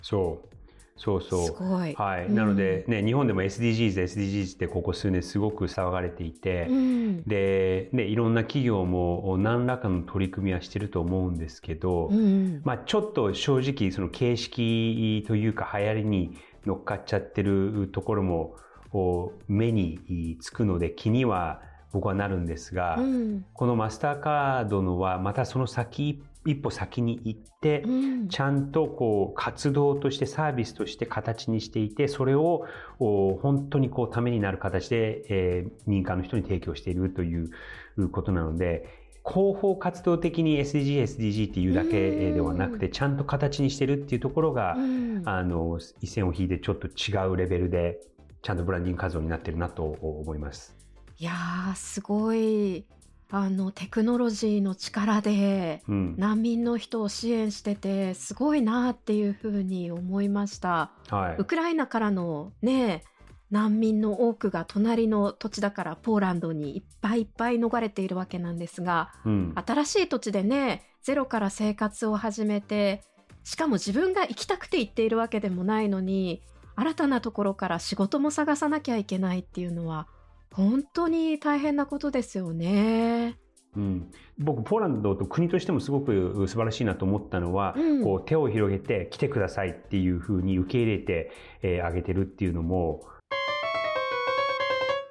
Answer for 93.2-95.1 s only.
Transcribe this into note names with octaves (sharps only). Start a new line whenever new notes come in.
C#5 C6
D5
E5 C#6
E5
D#5
C5
B4
C5
C#5
C5
C#5 C6
C5
C5
C#5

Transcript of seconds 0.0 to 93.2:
そう。そうそう。すごい。はい。うんなので、ね、日本でも SDGs、SDGs ってここ数年すごく騒がれていて、うん。で、ね、いろんな企業も何らかの取り組みはしてると思うんですけど、うん。まあちょっと正直その形式というか流行りに乗っかっちゃってるところも目につくので気には僕はなるんですが、うん。このマスターカードのはまたその先、一歩先に行って、うん。ちゃんとこう活動としてサービスとして形にしていて、それを お本当にこうためになる形で、えー民間の人に提供しているということなので、広報活動的に SDG、SDG っていうだけではなくて、ちゃんと形にしてるっていうところが、うんあの、一線を引いてちょっと違うレベルで、ちゃんとブランディング活動になってるなと思います。いやー、すごい、あの、テクノロジーの力で、うん。難民の人を支援してて、すごいなっていうふうに思いました。はいウ。クライナからのね、難民の多くが隣の土地だからポーランドにいっぱいいっぱい逃れているわけなんですが、うん。新しい土地でね、ゼロから生活を始めて、しかも自分が行きたくて行っているわけでもないのに、新たなところから仕事も探さなきゃいけないっていうのは、本当に大変なことですよね。うん、僕、ポーランドと国としてもすごく素晴らしいなと思ったのは、うん。こう手を広げて来てくださいっていうふうに受け入れて、えーあげてるっていうのも、